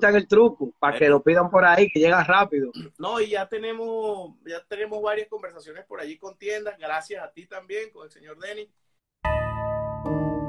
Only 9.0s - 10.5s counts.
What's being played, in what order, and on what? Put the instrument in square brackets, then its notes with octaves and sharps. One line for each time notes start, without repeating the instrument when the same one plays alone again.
[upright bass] A1 D2 [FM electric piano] D#5 A5 B5
[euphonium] D#3 [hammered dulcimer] D4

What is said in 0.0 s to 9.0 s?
está en el truco, para que lo pidan por ahí, que llega rápido. No, y ya tenemos, ya tenemos varias conversaciones por allí con tiendas, gracias a ti también, con el señor Denny.